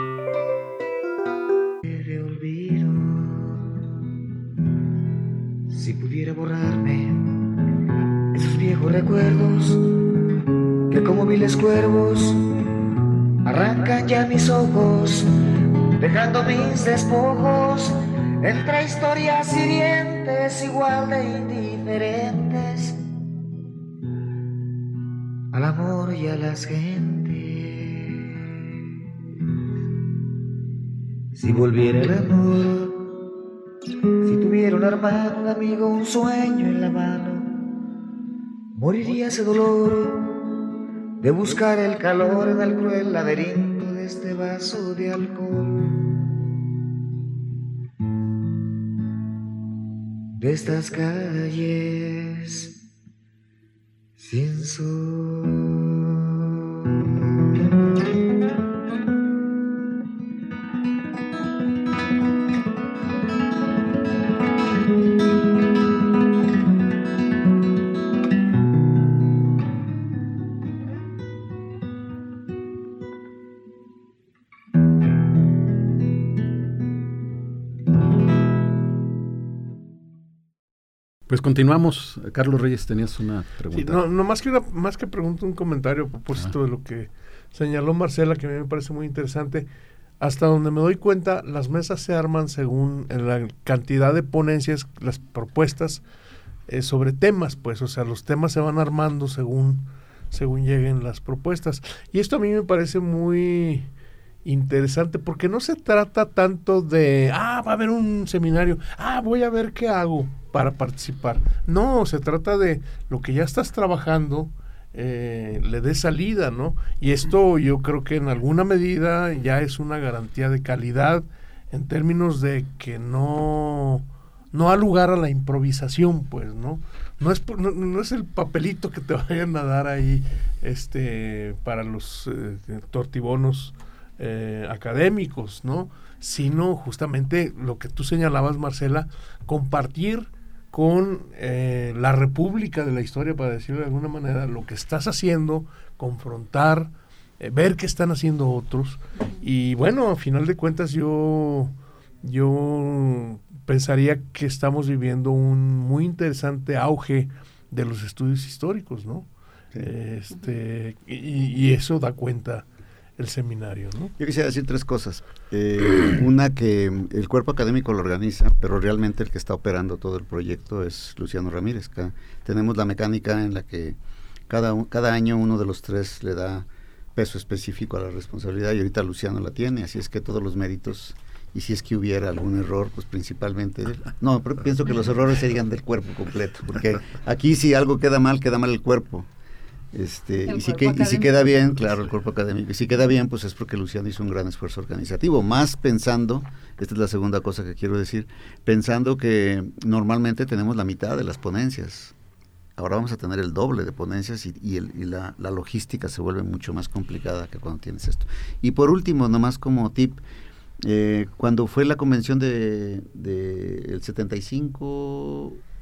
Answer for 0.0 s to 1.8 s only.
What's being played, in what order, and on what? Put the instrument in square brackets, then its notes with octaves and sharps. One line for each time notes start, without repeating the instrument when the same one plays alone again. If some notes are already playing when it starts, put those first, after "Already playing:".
Already playing: [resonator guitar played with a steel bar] C3
[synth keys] D5
C5
[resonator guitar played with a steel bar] E4 [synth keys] D5
[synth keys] C5
[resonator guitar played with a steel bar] E4 [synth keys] B4
[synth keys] F4
G4
[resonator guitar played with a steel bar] B3 [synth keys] F4
[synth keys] G4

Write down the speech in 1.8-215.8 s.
olvido. Si pudiera borrarme esos viejos recuerdos que como viles cuervos arrancan ya mis ojos, dejando mis despojos entre historias hirientes igual de indiferentes al amor y a las gentes. Si volviera el amor, si tuviera un hermano, un amigo, un sueño en la mano, moriría ese dolor de buscar el calor en el cruel laberinto de este vaso de alcohol. De estas calles sin sol. Pues continuamos. Carlos Reyes, tenías una pregunta. no, no, más que una, más que pregunta, un comentario a propósito de lo que señaló Marcela, que a mí me parece muy interesante. Hasta donde me doy cuenta, las mesas se arman según la cantidad de ponencias, las propuestas eh, sobre temas, pues, o sea, los temas se van armando según, según lleguen las propuestas. Y esto a mí me parece muy interesante porque no se trata tanto de, ah, va a haber un seminario, ah, voy a ver qué hago para participar. No, se trata de lo que ya estás trabajando, eh, le dé salida, ¿no? Y esto yo creo que en alguna medida ya es una garantía de calidad en términos de que no no ha lugar a la improvisación, pues, ¿no? No es, no, es el papelito que te vayan a dar ahí este, para los eh, tortibonos eh, académicos, ¿no? Sino justamente lo que tú señalabas, Marcela, compartir con eh, la República de la historia, para decirlo de alguna manera, lo que estás haciendo, confrontar, eh, ver qué están haciendo otros. Y bueno, a final de cuentas yo, yo pensaría que estamos viviendo un muy interesante auge de los estudios históricos, ¿no? Este, y, y, eso da cuenta el seminario. ¿no? Yo quisiera decir tres cosas. Eh, una que el cuerpo académico lo organiza, pero realmente el que está operando todo el proyecto es Luciano Ramírez. tenemos la mecánica en la que cada, cada año uno de los tres le da peso específico a la responsabilidad y ahorita Luciano la tiene, así es que todos los méritos y si es que hubiera algún error, pues principalmente... No, pero pienso que los errores serían del cuerpo completo, porque aquí si algo queda mal, queda mal el cuerpo. Este, y, si que, y si queda bien, claro, el cuerpo académico. Y si queda bien, pues es porque Luciano hizo un gran esfuerzo organizativo. Más pensando, esta es la segunda cosa que quiero decir, pensando que normalmente tenemos la mitad de las ponencias. Ahora vamos a tener el doble de ponencias y, y, la, la, logística se vuelve mucho más complicada que cuando tienes esto. Y por último, nomás como tip, eh, cuando fue la convención de, de el 75